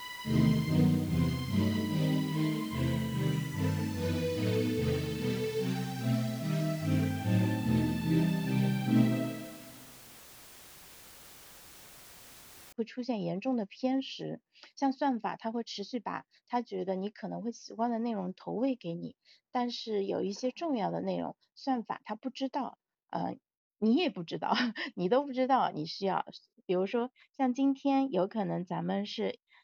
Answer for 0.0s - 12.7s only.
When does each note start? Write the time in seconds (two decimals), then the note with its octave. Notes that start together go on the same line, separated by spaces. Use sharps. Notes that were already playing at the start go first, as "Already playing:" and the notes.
Already playing: B5
0.23 E2 C3 D#3 A3 D#4 C6
0.65 G2 D#3 F#3 B3 D#4
1.06 E2 C3 E3 B3 C6
1.46 G2 F#3 A3 D#4 B5
1.88 D#3 G3 C4 D#4 B5
2.28 D#3 A3 D#4 C6
2.69 E2 C3 E3 A3 C4 B5
3.10 C3 D#3 G3 B5
3.51 G2 D#3 A3 C4 A5
3.92 F#2 E3 B3 D#4 B4
4.33 A2 F#3 B3 D#4 A4
4.74 E2 C3 D#3 A3 D#4 A4
5.15 B2 G3 B3 A4
5.56 C3 F#3 C4 G5
5.97 B2 A3 C4 E5
6.38 D#3 G3 D#4 E5
6.78 G2 D#3 A3 C4 G5
7.19 A2 F#3 C4 D#4 A5
7.61 E2 B2 A3 D#4
8.03 C3 E3 G3 D#4
8.43 C3 D#3 G3 G5
8.83 B2 A3 C4 D#4 E5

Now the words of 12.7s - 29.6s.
会出现严重的偏食，像算法它会持续把它觉得你可能会喜欢的内容投喂给你，但是有一些重要的内容，算法它不知道，呃，你也不知道，你都不知道你需要，比如说像今天有可能咱们是。